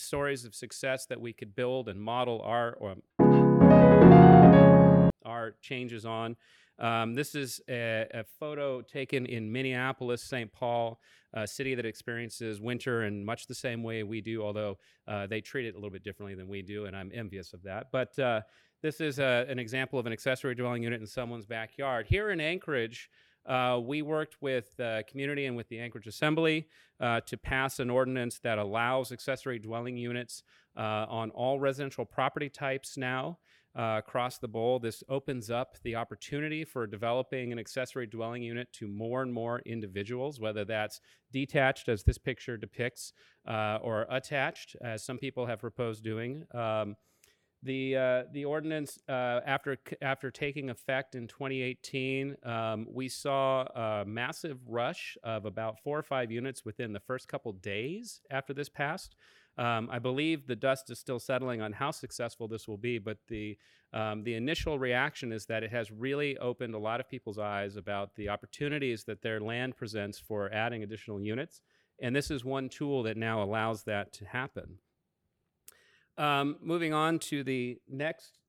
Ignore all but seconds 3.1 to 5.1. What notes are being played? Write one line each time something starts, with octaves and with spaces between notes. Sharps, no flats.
C#3 F3 G#3 B3
F2 C#3 G#3 B3 C#5
D#5
B4
G#4
F2 C#3 F3 A#3 F#4
F5
F#5
F5
F2 C#3 G#3 D#5
C#5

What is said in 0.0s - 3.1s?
stories of success that we could build and model our,